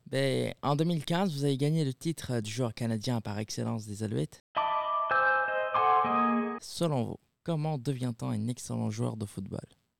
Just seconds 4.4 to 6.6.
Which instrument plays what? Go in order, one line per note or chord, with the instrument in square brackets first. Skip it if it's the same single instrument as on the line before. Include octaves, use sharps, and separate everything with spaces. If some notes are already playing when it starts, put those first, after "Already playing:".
[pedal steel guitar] D#5 E5 A5 B5 D6
C5 G#5 E6 G6
C5 D#5
A4 F#5 G#5 C6 D6
A#3 G#4 D#5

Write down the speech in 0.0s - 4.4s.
Ben, en 2015, vous avez gagné le titre du joueur canadien par excellence des Alouettes.